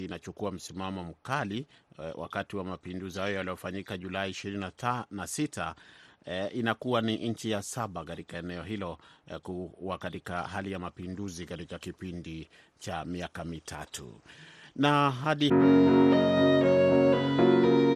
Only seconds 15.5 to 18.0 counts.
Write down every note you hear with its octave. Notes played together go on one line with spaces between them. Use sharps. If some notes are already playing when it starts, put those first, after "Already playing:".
Already playing: F#2 C#3 F#3 A#3
F#2 A#4
C#3 F#3 A#3
F#2 D#5
C#3 F#3 A#3
F#2 C#5
C#3 F#3 A#3
C#3 B4
F#3 A#3 F4 A#4
C#3 A#4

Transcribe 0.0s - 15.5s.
inachukua msimamo mkali eh, wakati wa mapinduzi hayo yaliyofanyika Julai ishirini na sita eh, inakuwa ni nchi ya saba katika eneo hilo eh, kuwa katika hali ya mapinduzi katika kipindi cha miaka mitatu na hadi